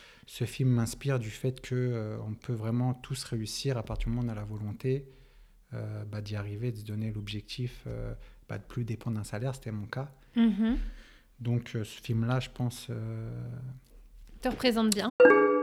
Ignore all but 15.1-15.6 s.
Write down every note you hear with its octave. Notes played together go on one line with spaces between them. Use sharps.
B4
D4
G#4